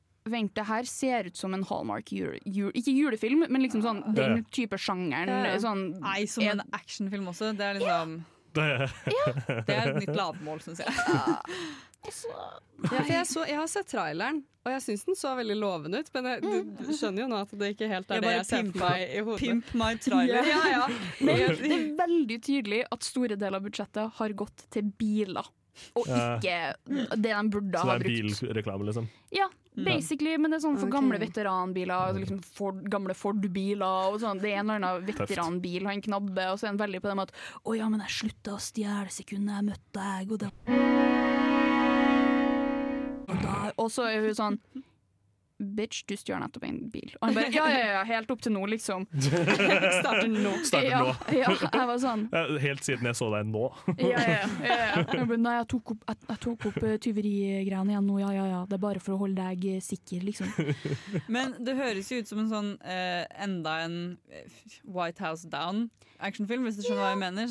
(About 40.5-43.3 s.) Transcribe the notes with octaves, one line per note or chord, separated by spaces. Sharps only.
B3 C#4 D#4